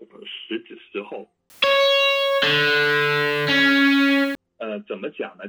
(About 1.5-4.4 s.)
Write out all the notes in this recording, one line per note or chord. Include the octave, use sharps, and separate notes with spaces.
C#5
D3
C#4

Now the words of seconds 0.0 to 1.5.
时时候。